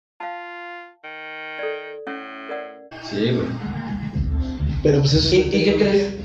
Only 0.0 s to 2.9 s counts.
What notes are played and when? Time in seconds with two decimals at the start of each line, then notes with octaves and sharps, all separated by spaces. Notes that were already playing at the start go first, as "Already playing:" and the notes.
0.20 F4 F5 A5
1.04 D#3
1.59 A4 D5
2.07 A2 C#4 E5 F#5
2.49 A#4 D5 F#5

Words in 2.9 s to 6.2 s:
Sí, güey. Pero pues eso ¿Y- es y qué crees?